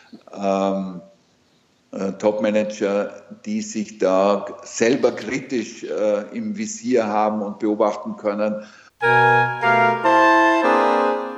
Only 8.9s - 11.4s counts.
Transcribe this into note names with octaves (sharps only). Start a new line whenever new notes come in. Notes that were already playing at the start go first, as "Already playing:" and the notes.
B2 A#4 G#5
B2 A3 G4 A#4 F5
E4 C5 A5
A#3 C4 D4 G#4 B4 C5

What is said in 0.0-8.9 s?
ähm, äh, Top-Manager, die sich da selber kritisch äh, im Visier haben und beobachten können